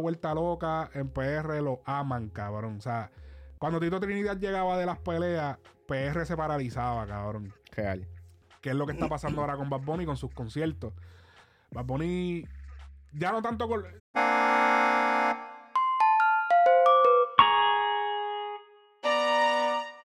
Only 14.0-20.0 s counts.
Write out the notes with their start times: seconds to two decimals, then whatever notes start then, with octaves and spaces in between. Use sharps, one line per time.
14.16 A#3 C4 D4 F5 F#5 G#5
15.76 C6
16.00 A5
16.20 F6
16.51 F5
16.66 C5
16.86 D6
17.05 B4
17.39 G#4 A#5 C#6
19.03 B3 D5 A#5